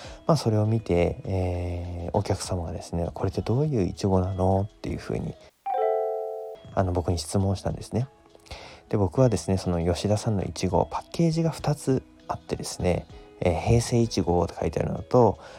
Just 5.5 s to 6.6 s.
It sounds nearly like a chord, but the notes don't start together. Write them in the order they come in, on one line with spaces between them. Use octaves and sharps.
G5 F#5 C5 A4 E5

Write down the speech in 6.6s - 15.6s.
あの僕に質問したんですね。で僕はですねその吉田さんのいちごパッケージが2つあってですね「えー、平成いちご」って書いてあるのと